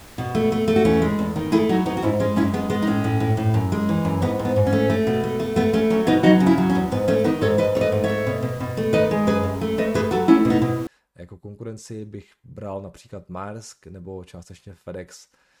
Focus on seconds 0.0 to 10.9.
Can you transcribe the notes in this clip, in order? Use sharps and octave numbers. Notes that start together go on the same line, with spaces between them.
B2
A3
A3
A3
F#4
E2 C#4 E4
G#3
E2
D#3
A3 E4 G#4
F#3 D#4 F#4
F#3 B3 D#4
F#4
G#2 C#4 E4
G#3 C#4
F#2 C#4 E4
G#3 B3
G#3 B3
D#4
A2 C#4
A2
A2
A2
F#2
G#3
E3
F#2
G#2 B3
G#2
B3
G#2
C#4
A3
A3
B2
A3
A3
A3 B3
A3 C#4
F#3 C#4
B2 B3 D#4
F#3 D#4 F#4
C#3
C#4 E4
F#3
C#4
E2
G#2 B3
A3 C#4
D#3 B3 D#4
G#2 A4 C#5
G#2 B4 D#5
A3 C#5
B4 D#5
G#2
C#5 E5
A3
B2
B2
B2
A3
D#3 B4 D#5
G#3
F#2 G#4 B4
F#2
A3
A3 B4 D#5
A3 G#4 B4
F#3 F#4 A4
A3 C#4 E4
B2
B3 D#4
B2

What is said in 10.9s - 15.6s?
Jako konkurenci bych bral například Maersk nebo částečně FedEx.